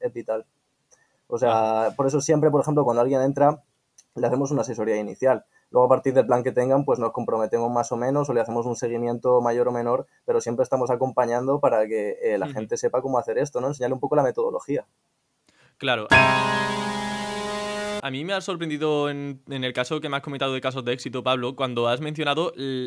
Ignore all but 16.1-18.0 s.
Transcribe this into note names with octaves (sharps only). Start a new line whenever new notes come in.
C3 G3 G#3 G#6 D#7